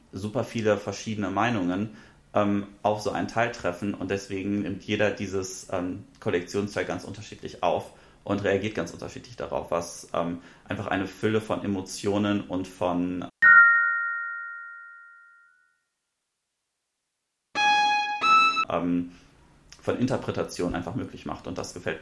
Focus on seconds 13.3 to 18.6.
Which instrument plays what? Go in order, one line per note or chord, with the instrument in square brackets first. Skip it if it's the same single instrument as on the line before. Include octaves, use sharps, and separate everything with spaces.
[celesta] F6 F#6 A#6
[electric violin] G#5
E6